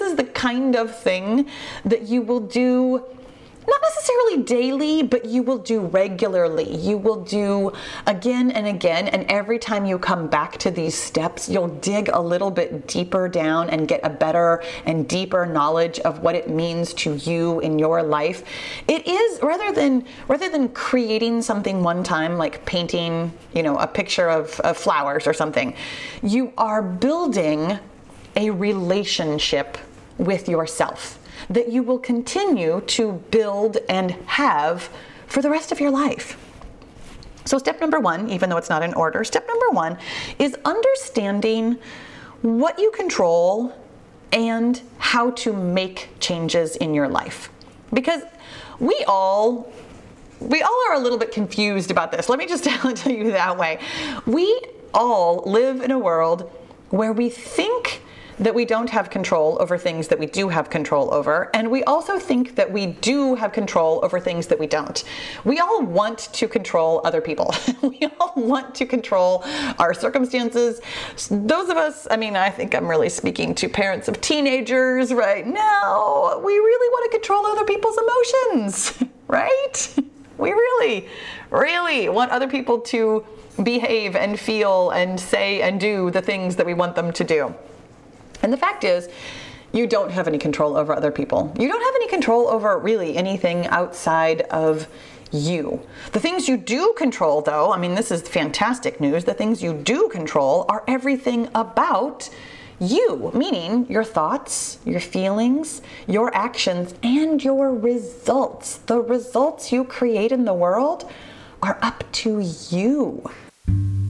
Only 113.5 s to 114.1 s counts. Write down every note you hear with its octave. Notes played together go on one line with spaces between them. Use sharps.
G2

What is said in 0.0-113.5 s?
is the kind of thing that you will do not necessarily daily, but you will do regularly. You will do again and again. And every time you come back to these steps, you'll dig a little bit deeper down and get a better and deeper knowledge of what it means to you in your life. It is rather than rather than creating something one time, like painting, you know, a picture of, of flowers or something, you are building a relationship with yourself that you will continue to build and have for the rest of your life. So, step number one, even though it's not in order, step number one is understanding what you control and how to make changes in your life. Because we all we all are a little bit confused about this. Let me just tell you that way. We all live in a world where we think that we don't have control over things that we do have control over, and we also think that we do have control over things that we don't. We all want to control other people. we all want to control our circumstances. Those of us, I mean, I think I'm really speaking to parents of teenagers right now. We really want to control other people's emotions, right? We really, really want other people to behave and feel and say and do the things that we want them to do. And the fact is, you don't have any control over other people. You don't have any control over really anything outside of you. The things you do control, though, I mean, this is fantastic news. The things you do control are everything about you, meaning your thoughts, your feelings, your actions, and your results. The results you create in the world are up to you